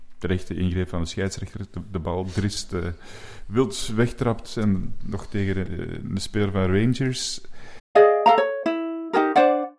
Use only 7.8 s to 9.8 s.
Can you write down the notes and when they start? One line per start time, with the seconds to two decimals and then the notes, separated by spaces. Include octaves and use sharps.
7.95 G#4 D5 D#5 F5
8.26 A4 F5 A#5
8.38 C#5
8.66 E4
9.13 D#4 G4 G#4 A#4
9.36 D4 C5 D5 F#5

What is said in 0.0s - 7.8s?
terechte ingreep van de scheidsrechter de, bal drist uh, wild wegtrapt en nog tegen uh, de speler van Rangers.